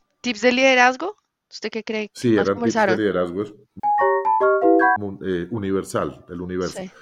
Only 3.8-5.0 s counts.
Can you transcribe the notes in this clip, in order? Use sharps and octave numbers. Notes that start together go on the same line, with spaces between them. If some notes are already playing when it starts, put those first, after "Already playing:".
G#5
G4 C#5 A#5 C#6 A#6
A5 B5
G4 D#5 C#6 F6
E4 G4 B4 F5
F#5 B5 C#6 G6 G#6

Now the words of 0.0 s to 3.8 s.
¿Tips de liderazgo? ¿Usted qué cree? Sí, eran tips de liderazgo es,